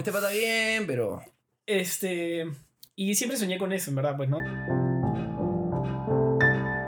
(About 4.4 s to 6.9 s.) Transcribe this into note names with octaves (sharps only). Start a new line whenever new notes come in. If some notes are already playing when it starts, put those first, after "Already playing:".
Already playing: C2 A6
C3 F3
A1
G2 F3
C2
C3 A3
C2 A6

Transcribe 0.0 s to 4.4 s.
este pata bien, pero... Este. Y siempre soñé con eso, en verdad, pues, ¿no?